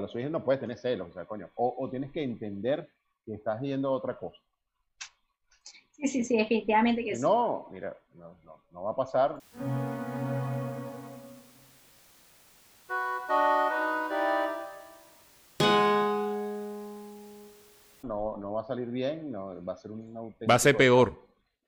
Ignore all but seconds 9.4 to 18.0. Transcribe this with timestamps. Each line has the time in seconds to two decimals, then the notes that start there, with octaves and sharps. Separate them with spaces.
9.58 C3 A#3 B3 C#4
12.90 F#4 B4
13.29 D4 F#4 D#5
13.70 D#4 B4
14.10 D#4 E4 G4 D5
15.60 G#3 F#5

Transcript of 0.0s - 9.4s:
los swingers no puedes tener celos, o sea, coño, o, o tienes que entender que estás yendo a otra cosa. Sí, sí, sí, definitivamente que no, mira, no, no, no, va a pasar,